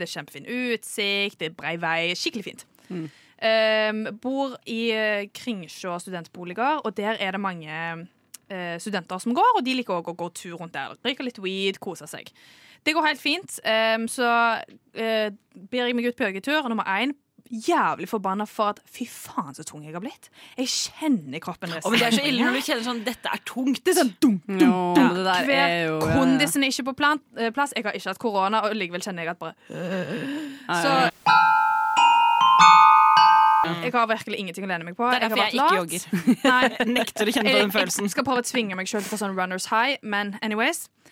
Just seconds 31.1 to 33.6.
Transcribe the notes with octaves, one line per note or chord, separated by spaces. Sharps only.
G#5 A5 B5 E6 F6 G6
G#5 A#5 B5 D#7 F7
C6
A5 D6 D#6 F#6 C#7 D#7
A5 B5 G6